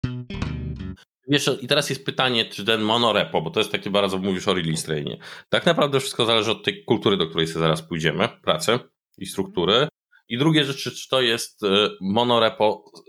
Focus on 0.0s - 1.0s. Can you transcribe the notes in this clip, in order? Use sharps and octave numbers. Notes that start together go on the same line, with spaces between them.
B2
D#1 G3
D2 B2 D#3 G3
C#2 F#2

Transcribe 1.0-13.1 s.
Wiesz, i teraz jest pytanie, czy ten monorepo, bo to jest takie bardzo, mówisz o release trainie. Tak naprawdę wszystko zależy od tej kultury, do której sobie zaraz pójdziemy, pracy i struktury. I drugie rzeczy, czy to jest y, monorepo